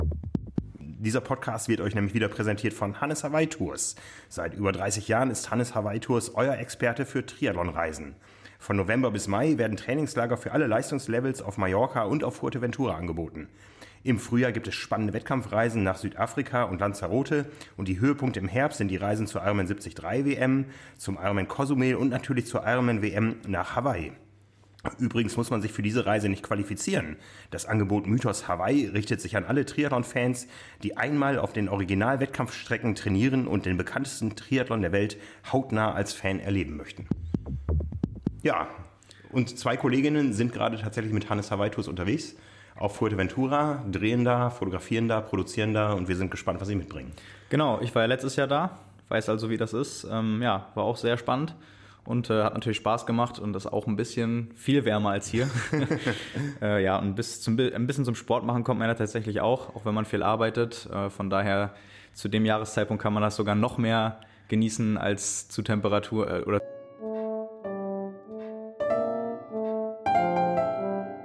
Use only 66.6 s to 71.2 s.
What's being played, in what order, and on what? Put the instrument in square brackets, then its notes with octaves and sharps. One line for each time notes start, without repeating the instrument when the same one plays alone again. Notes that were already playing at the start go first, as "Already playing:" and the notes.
Already playing: [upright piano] C#5
[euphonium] A3
[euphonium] G3 [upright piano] D5
[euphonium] A3
[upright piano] D5
[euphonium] A#3 [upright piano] E5
[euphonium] A3
[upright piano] G5
[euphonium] F3 [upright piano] F5
[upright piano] G5
E5
[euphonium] G3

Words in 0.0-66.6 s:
Dieser Podcast wird euch nämlich wieder präsentiert von Hannes Hawaii Tours. Seit über 30 Jahren ist Hannes Hawaii Tours euer Experte für Triathlonreisen. Von November bis Mai werden Trainingslager für alle Leistungslevels auf Mallorca und auf Fuerteventura angeboten. Im Frühjahr gibt es spannende Wettkampfreisen nach Südafrika und Lanzarote und die Höhepunkte im Herbst sind die Reisen zur Ironman 73 WM, zum Ironman Cozumel und natürlich zur Ironman WM nach Hawaii. Übrigens muss man sich für diese Reise nicht qualifizieren. Das Angebot Mythos Hawaii richtet sich an alle Triathlon-Fans, die einmal auf den Original-Wettkampfstrecken trainieren und den bekanntesten Triathlon der Welt hautnah als Fan erleben möchten. Ja, und zwei Kolleginnen sind gerade tatsächlich mit Hannes Hawaii Tours unterwegs auf Fuerteventura, drehen da, fotografieren da, produzieren da und wir sind gespannt, was sie mitbringen. Genau, ich war ja letztes Jahr da, weiß also, wie das ist. Ähm, ja, war auch sehr spannend und äh, hat natürlich Spaß gemacht und das auch ein bisschen viel wärmer als hier. äh, ja, und bis zum, ein bisschen zum Sport machen kommt man ja tatsächlich auch, auch wenn man viel arbeitet. Äh, von daher zu dem Jahreszeitpunkt kann man das sogar noch mehr genießen als zu Temperatur äh, oder